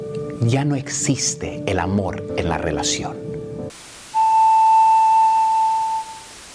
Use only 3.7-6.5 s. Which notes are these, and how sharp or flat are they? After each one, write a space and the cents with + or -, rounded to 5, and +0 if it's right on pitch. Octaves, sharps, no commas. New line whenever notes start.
A5 +10